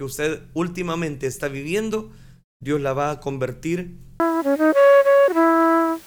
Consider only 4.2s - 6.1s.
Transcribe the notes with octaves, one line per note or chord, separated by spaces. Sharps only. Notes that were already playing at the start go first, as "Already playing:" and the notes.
Already playing: E4
C#4
D#4
C#5
C#5
F#4
E4